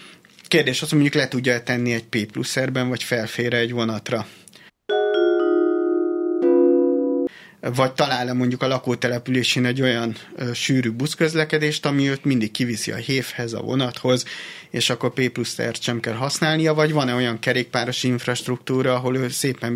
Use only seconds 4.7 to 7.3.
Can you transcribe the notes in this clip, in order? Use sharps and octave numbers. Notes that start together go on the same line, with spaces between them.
F#4 G#4 D#5 F#5
F4
D#4
C#4 F4 B4